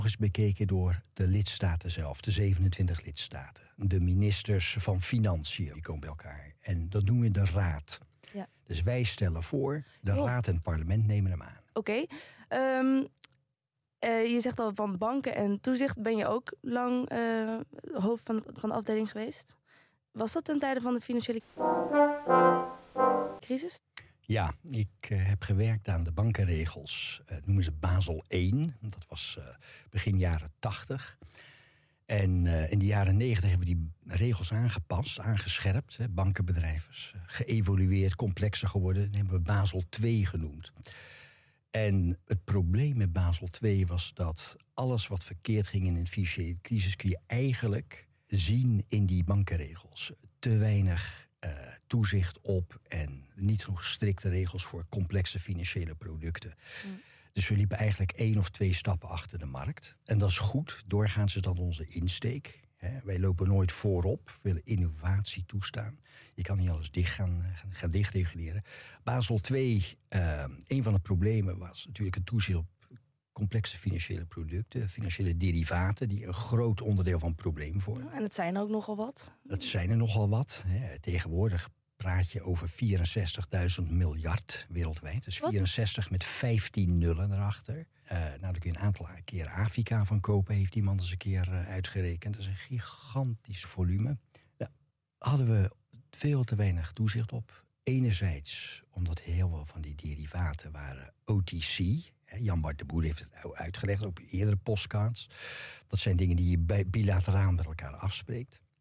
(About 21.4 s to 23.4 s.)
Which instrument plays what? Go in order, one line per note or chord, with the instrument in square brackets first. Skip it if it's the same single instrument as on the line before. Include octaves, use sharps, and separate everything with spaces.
[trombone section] C2 C3 F3 B3 D#4
D4
F2 D3 F3 B3 C4
G2 D#3 G3 B3 C4